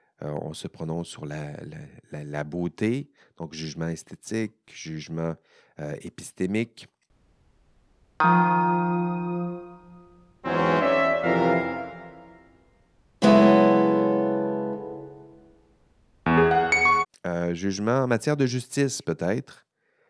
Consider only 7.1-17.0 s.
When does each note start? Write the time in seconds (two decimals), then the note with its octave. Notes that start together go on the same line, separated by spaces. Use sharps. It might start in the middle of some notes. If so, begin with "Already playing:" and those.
8.20 D#3 F3 D#6
10.45 E2 G#2 E3 F#3 C4 C#4
10.81 C#4 C#5 D5 E5
11.24 F2 C3 E3 F4 A#4 F5
13.22 C#3 F#3 G#3 B3 E4 A4
16.26 E2
16.38 G#4
16.51 F#5
16.72 C#7
16.85 C#6